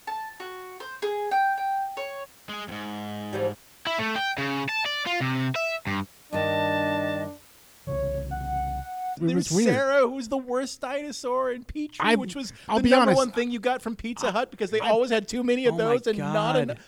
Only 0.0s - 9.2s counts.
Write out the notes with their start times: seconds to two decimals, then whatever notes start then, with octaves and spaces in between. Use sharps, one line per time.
0.07 A5
0.40 F#4
0.80 C5
1.02 G#4
1.31 G5
1.58 G5
1.97 C#5
2.49 G#3 G#4
2.68 F2 G#2
3.33 E3 F3 G3
3.87 E4
3.99 A3
4.16 G5
4.38 C#3
4.69 A5
4.86 D5
5.07 F4
5.21 C3
5.56 E5
5.87 G2
6.33 G2 D#3 D4 D#5 A5
7.87 C2 C#3 E3 C#5
8.31 F#5